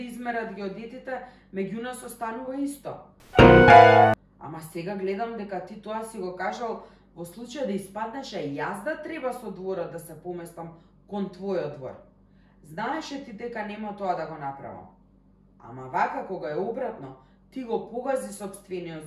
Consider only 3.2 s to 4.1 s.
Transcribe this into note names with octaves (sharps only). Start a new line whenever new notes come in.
B1 D#3 F3 B3 A#4 C5 F#5
A2 B4 F5 G#5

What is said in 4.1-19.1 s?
Ама сега гледам дека ти тоа си го кажал во случај да испаднеше јас да треба со дворот да се поместам кон твојот двор. Знаеше ти дека нема тоа да го направам. Ама вака кога е обратно, ти го погази собствениот